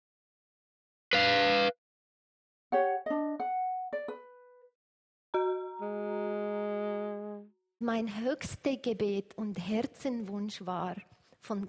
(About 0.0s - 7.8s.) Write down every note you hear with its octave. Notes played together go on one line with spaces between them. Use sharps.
B4 F5
G4 C#5 F#5
D4 D#5
F#5
D5
B4
F#4 A#5
G#3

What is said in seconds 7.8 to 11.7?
mein höchstes Gebet und Herzenwunsch war, von